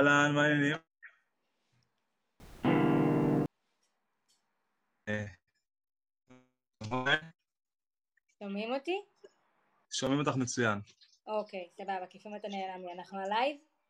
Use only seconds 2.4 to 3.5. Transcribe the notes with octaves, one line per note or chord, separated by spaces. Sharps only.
B2 D3 E3 G3 A#3